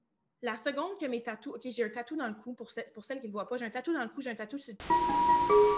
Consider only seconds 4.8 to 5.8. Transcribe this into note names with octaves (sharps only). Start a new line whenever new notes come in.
F4
D4
F4
G#4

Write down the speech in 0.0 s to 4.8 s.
La seconde que mes tatous, OK, j'ai un tatou dans le cou, pour, celles qui ne le voient pas, j'ai un tatou dans le cou, j'ai un tatou sur le